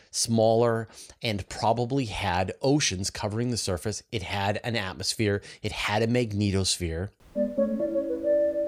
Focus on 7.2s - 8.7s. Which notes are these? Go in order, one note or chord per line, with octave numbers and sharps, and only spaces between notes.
G#3 B3 D5
A3 C#4 C#5
C#4 E4 D5
C#5
B4
D5